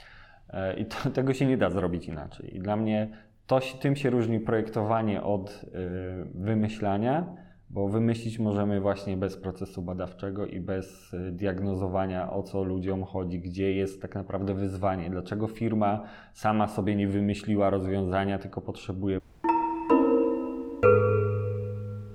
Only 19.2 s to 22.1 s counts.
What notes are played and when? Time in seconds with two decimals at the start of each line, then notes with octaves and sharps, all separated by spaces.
19.44 E4 A#5
19.90 C4 C#4 D#4 E4 A#4 B5
20.83 G#2 G#4 A4 B4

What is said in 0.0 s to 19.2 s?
E, I to, tego się nie da zrobić inaczej. I dla mnie to, tym się różni projektowanie od y, wymyślania bo wymyślić możemy właśnie bez procesu badawczego i bez y, diagnozowania, o co ludziom chodzi, gdzie jest tak naprawdę wyzwanie, dlaczego firma sama sobie nie wymyśliła rozwiązania, tylko potrzebuje